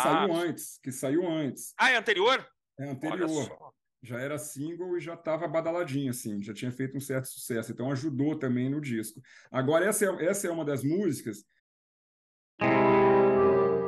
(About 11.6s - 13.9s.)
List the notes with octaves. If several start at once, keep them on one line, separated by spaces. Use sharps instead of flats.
C3 G3 G#3 E4
F#2 G4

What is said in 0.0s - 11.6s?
saiu antes, que saiu antes, Ah, é anterior? é anterior. Já era single e já estava badaladinho, assim, já tinha feito um certo sucesso, então ajudou também no disco. Agora, essa é, essa é uma das músicas